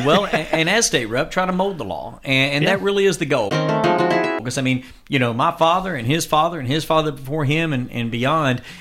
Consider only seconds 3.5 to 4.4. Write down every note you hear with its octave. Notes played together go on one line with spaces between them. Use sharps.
D#3 C4 C#4 A#4
A3
F3 G#3 D#4
F3 F#4
E4 G#4
E5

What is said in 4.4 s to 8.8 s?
Because I mean, you know, my father and his father and his father before him and, and beyond